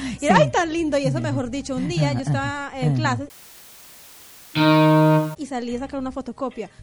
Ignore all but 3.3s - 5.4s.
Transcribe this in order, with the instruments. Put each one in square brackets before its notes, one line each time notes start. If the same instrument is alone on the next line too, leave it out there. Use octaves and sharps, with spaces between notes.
[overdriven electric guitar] D#3 [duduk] D#4